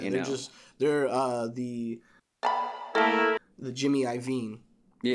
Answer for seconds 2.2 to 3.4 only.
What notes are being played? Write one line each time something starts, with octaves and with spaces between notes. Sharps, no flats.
D5 A5 B5
A3 A#3 E4 A4 A#4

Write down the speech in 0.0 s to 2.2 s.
You they're know. just they're uh the